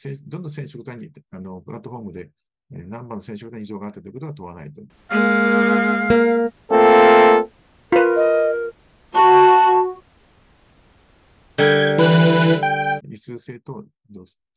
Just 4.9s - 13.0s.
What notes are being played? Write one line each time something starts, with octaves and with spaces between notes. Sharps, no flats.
G#3 A#3 F5
A#3
A3 A#3 C4 F4 A4
F4 A#4 B4
D#5
F#4 A5
D3 G3 A#4 G6 G#6
E3 B4 F#6
G5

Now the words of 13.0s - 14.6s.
異数性と、